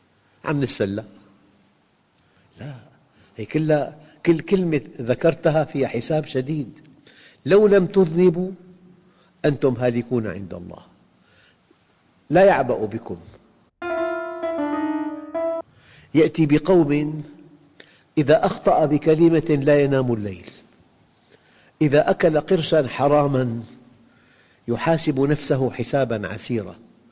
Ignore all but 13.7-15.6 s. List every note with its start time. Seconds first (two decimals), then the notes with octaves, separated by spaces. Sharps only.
13.82 F4
13.90 E4
13.97 F4
14.43 E4
14.58 D4
14.73 D#4
15.34 E4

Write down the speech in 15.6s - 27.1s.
يأتي بقوم إذا أخطأ بكلمة لا ينام الليل. إذا أكل قرشا حراما يحاسب نفسه حسابا عسيرا.